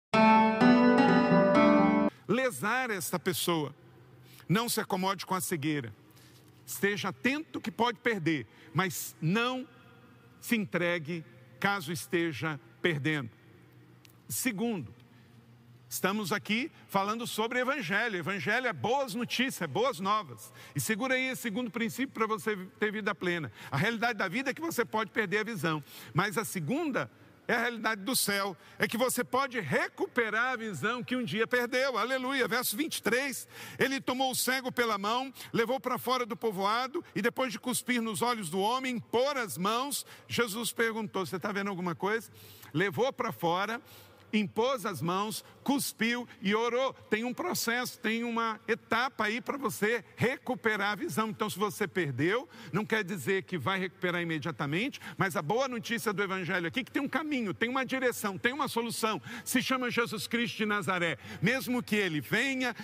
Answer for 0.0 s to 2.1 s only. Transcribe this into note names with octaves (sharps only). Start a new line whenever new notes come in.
G3 A3
A4
G3 B3
A4
C#4
G3 B3
G3
A3 D4
G3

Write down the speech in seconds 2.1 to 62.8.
lesar esta pessoa. Não se acomode com a cegueira. Esteja atento que pode perder, mas não se entregue caso esteja perdendo. Segundo, estamos aqui falando sobre evangelho. Evangelho é boas notícias, é boas novas. E segura aí esse segundo princípio para você ter vida plena. A realidade da vida é que você pode perder a visão, mas a segunda é a realidade do céu, é que você pode recuperar a visão que um dia perdeu. Aleluia. Verso 23. Ele tomou o cego pela mão, levou para fora do povoado e depois de cuspir nos olhos do homem, pôr as mãos, Jesus perguntou: Você está vendo alguma coisa? Levou para fora impôs as mãos, cuspiu e orou. Tem um processo, tem uma etapa aí para você recuperar a visão. Então, se você perdeu, não quer dizer que vai recuperar imediatamente, mas a boa notícia do Evangelho aqui é que tem um caminho, tem uma direção, tem uma solução. Se chama Jesus Cristo de Nazaré. Mesmo que ele venha,